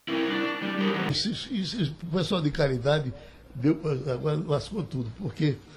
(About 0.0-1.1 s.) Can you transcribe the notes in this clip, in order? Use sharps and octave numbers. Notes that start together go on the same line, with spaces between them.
E4 A#4
D4
G3
G4 A#4
D#3 F#3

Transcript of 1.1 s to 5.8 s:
Isso, isso, isso, o pessoal de caridade deu, agora lascou tudo, porque